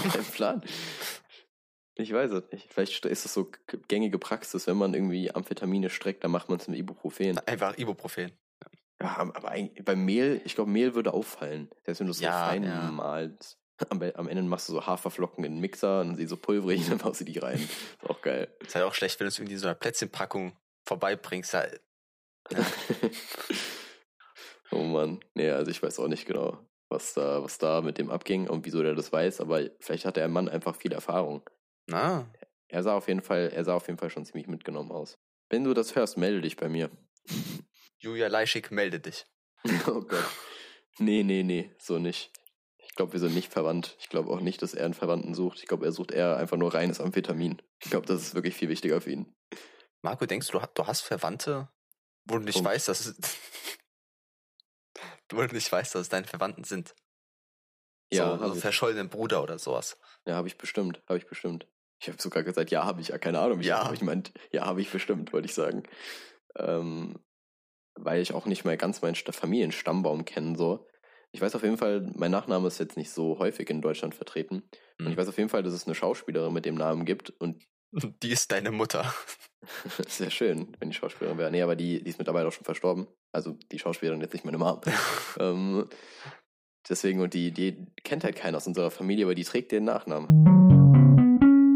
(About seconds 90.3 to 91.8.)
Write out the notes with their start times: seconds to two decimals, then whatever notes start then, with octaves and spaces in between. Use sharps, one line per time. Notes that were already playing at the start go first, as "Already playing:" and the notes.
Already playing: D#3
90.46 F#3
90.70 C#3
90.94 B3
91.18 B3
91.42 C#4